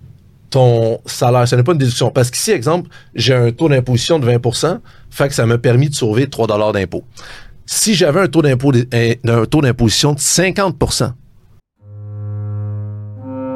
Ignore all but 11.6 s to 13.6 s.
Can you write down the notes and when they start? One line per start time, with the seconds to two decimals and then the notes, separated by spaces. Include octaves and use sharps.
11.80 G#2
13.20 C3